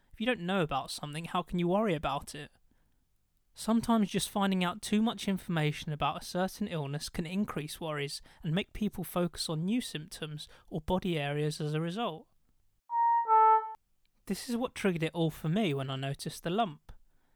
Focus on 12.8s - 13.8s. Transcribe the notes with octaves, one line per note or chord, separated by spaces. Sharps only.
A#5
A4